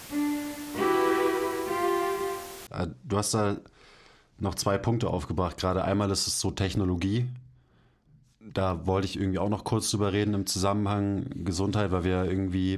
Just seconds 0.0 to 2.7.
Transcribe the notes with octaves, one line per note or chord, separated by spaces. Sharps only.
D4
E4 F#4 G4 B4
F4 G4